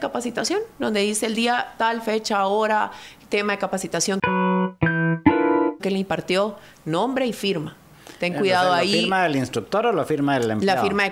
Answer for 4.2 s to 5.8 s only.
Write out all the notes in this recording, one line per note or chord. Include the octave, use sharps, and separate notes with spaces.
F#3 B4
E3 G6
D4 E4 F4 A#4 B4